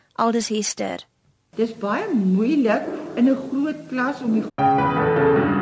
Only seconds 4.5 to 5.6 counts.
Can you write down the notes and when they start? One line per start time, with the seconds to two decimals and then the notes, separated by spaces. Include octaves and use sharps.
4.58 C#3 G5
4.78 E2 B4
4.97 E2 A4
5.16 C#3 A4
5.36 G2 F#4